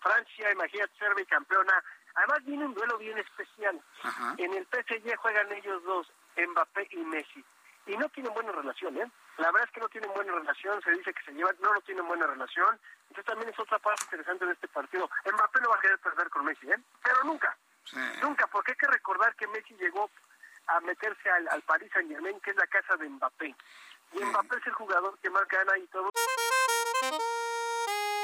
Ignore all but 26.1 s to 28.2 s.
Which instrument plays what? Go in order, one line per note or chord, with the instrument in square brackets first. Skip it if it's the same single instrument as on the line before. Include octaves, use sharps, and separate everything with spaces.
[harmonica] A#4
C5
A#4
C5
A#4
A#4
C5
C4
D#4
A#4
G#4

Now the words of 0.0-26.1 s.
Francia, imagínate, ser bicampeona Además viene un duelo bien especial. En el PSG juegan ellos dos, Mbappé y Messi. Y no tienen buena relación, ¿eh? La verdad es que no tienen buena relación, se dice que se llevan, no, no tienen buena relación. Entonces también es otra parte interesante de este partido. Mbappé no va a querer perder con Messi, ¿eh? Pero nunca. Nunca, porque hay que recordar que Messi llegó a meterse al, al Paris Saint Germain, que es la casa de Mbappé. Y Mbappé es el jugador que más gana y todo.